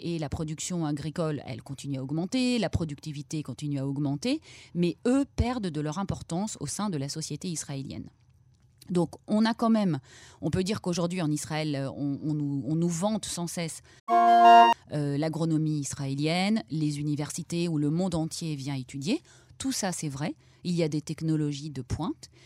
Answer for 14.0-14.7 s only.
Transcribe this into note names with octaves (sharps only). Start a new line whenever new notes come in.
A#3 F4 C#6
C6
A#5